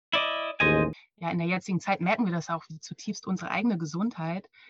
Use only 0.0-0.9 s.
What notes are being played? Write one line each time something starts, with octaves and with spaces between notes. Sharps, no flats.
E4 D5 D#5
A1 D#2 G#3 C5 D#5 G#5